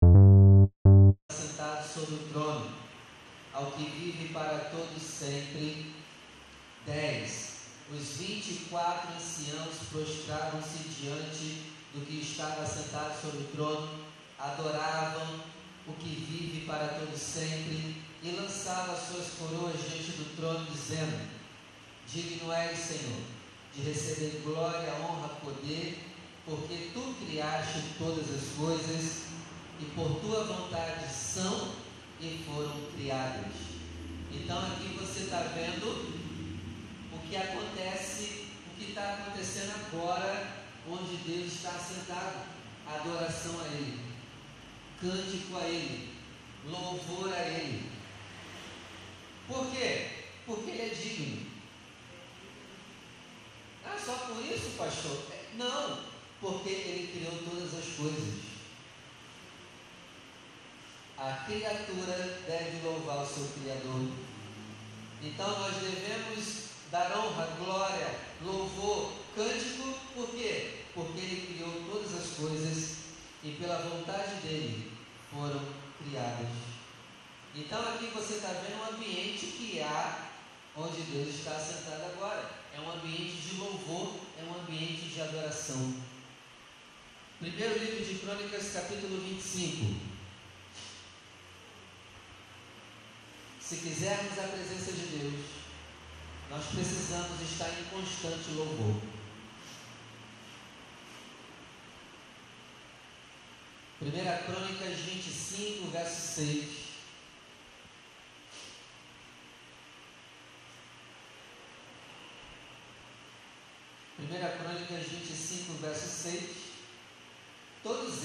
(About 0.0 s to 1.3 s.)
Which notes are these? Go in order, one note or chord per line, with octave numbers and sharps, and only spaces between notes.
F2
G2
G2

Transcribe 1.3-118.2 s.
sentado sobre o trono, ao que vive para todos sempre. 10. Os vinte e quatro anciãos prostravam-se diante do que estava sentado sobre o trono, adoravam o que vive para todos sempre e lançavam as suas coroas diante do trono, dizendo: Digno és, Senhor de receber glória, honra, poder, porque tu criaste todas as coisas e por tua vontade são e foram criadas. Então aqui você está vendo o que acontece, o que está acontecendo agora, onde Deus está sentado, adoração a Ele, cântico a Ele, louvor a Ele. Por quê? Porque Ele é digno. Ah, só por isso, pastor? Não, porque ele criou todas as coisas. A criatura deve louvar o seu Criador. Então nós devemos dar honra, glória, louvor, cântico, por quê? Porque ele criou todas as coisas e pela vontade dele foram criadas. Então aqui você está vendo um ambiente que há onde Deus está sentado agora. É um ambiente de louvor, é um ambiente de adoração. Primeiro livro de Crônicas, capítulo 25. Se quisermos a presença de Deus, nós precisamos estar em constante louvor. Primeira Crônicas 25, verso 6. 1 1 Crônicas 25, verso 6. Todos